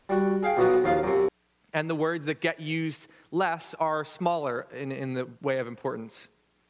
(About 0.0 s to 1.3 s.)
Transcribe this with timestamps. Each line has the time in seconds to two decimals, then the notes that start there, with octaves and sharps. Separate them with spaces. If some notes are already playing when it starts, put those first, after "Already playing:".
0.09 G3 F#4
0.43 G#4 F5 G5
0.57 B1 B2 F3 F#3 D#5 F#5
0.84 D#2 F3 F4 F5
1.03 F#2 C3